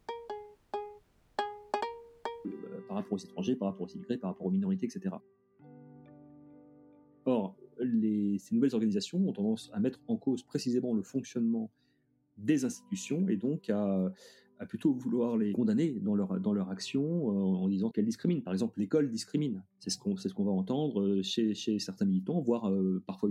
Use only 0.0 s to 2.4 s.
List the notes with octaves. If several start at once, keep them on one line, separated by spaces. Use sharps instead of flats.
A#4
G#4
G#4
G#4
G#4
A#4
A#4